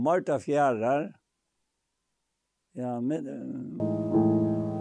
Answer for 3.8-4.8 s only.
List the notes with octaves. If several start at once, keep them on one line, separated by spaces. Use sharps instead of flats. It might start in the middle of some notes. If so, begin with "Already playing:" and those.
Already playing: A2 E3 G#3 D#4
A2 E3 G#3 D#4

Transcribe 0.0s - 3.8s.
Marta fjærar, Ja, men